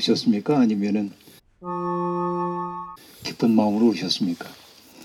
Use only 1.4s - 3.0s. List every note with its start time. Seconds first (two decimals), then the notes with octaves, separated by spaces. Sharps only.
1.64 F3 A5 C#6 D#6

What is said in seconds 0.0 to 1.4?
오셨습니까? 아니면은